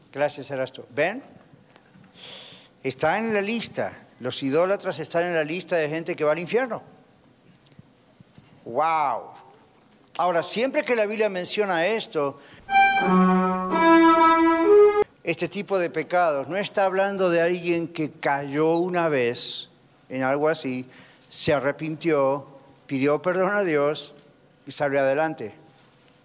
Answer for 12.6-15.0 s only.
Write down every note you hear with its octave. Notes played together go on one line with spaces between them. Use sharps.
G5
F#3
E4
E4
G#4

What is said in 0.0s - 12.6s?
Gracias, Erasto. ¿Ven? Está en la lista. Los idólatras están en la lista de gente que va al infierno. ¡Wow! Ahora, siempre que la Biblia menciona esto,